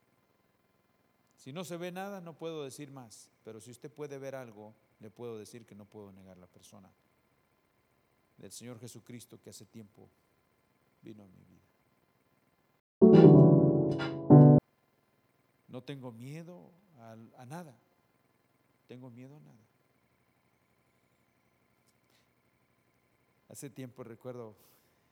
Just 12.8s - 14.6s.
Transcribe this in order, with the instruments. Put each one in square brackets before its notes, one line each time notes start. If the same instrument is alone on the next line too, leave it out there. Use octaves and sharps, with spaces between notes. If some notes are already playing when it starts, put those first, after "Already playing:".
[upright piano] F#3 A3
E3 G3
D3 F#3
C#3 E3
B2 D3